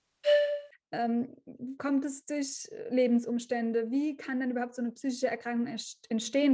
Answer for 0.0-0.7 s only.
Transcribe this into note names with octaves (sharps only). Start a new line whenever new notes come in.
D5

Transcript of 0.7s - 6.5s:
ähm, kommt es durch Lebensumstände? Wie kann denn überhaupt so eine psychische Erkrankung entstehen?